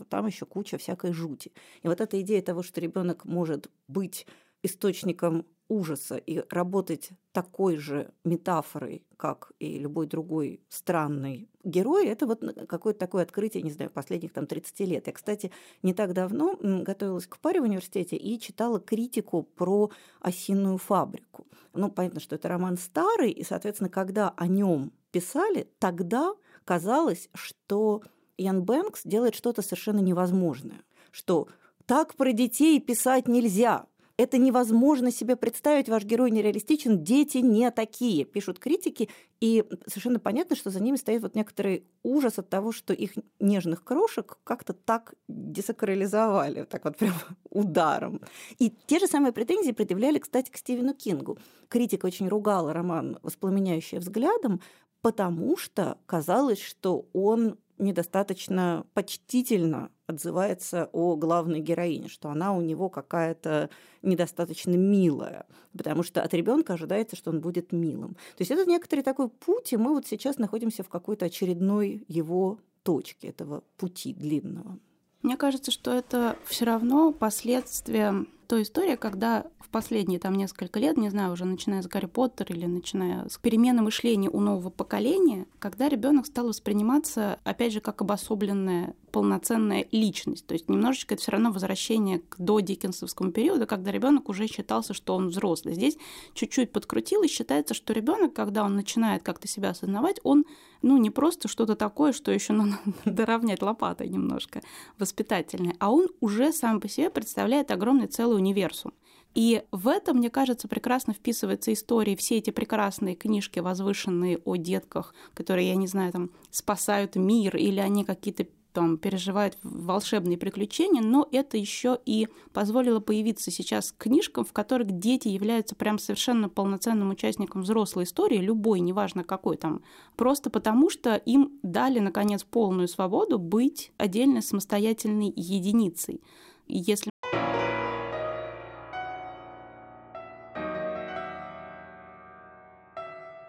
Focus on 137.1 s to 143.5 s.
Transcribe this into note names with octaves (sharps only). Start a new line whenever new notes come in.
B4
A#1 A#2 A#3 C#4 E4 A#4
A#4
B4
C#5
D#5
F#5
E5
D#2 D#3 F#3 D#5
D#5
E5
F#5
E5
E5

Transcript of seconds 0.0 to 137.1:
там еще куча всякой жути. И вот эта идея того, что ребенок может быть источником ужаса и работать такой же метафорой, как и любой другой странный герой, это вот какое-то такое открытие, не знаю, последних там 30 лет. Я, кстати, не так давно готовилась к паре в университете и читала критику про осиную фабрику. Ну, понятно, что это роман старый, и, соответственно, когда о нем писали, тогда казалось, что Ян Бэнкс делает что-то совершенно невозможное, что так про детей писать нельзя, это невозможно себе представить, ваш герой нереалистичен, дети не такие, пишут критики, и совершенно понятно, что за ними стоит вот некоторый ужас от того, что их нежных крошек как-то так десакрализовали, так вот прям ударом. И те же самые претензии предъявляли, кстати, к Стивену Кингу. Критика очень ругала роман «Воспламеняющая взглядом», потому что казалось, что он недостаточно почтительно отзывается о главной героине, что она у него какая-то недостаточно милая, потому что от ребенка ожидается, что он будет милым. То есть это некоторый такой путь, и мы вот сейчас находимся в какой-то очередной его точке этого пути длинного. Мне кажется, что это все равно последствия той истории, когда в последние там несколько лет, не знаю, уже начиная с Гарри Поттера или начиная с перемены мышления у нового поколения, когда ребенок стал восприниматься, опять же, как обособленная полноценная личность. То есть немножечко это все равно возвращение к до диккенсовскому периоду, когда ребенок уже считался, что он взрослый. Здесь чуть-чуть подкрутил и считается, что ребенок, когда он начинает как-то себя осознавать, он ну не просто что-то такое, что еще надо доравнять лопатой немножко воспитательное, а он уже сам по себе представляет огромный целый универсум. И в этом, мне кажется, прекрасно вписывается история, все эти прекрасные книжки, возвышенные о детках, которые, я не знаю, там, спасают мир, или они какие-то там переживают волшебные приключения, но это еще и позволило появиться сейчас книжкам, в которых дети являются прям совершенно полноценным участником взрослой истории, любой, неважно какой там, просто потому что им дали, наконец, полную свободу быть отдельной самостоятельной единицей. Если